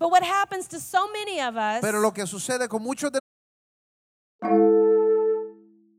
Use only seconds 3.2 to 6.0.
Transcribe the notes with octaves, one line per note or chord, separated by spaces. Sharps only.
G#3 E4 A4 F5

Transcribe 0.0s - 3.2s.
But what happens to so many of us Pero lo que sucede con muchos de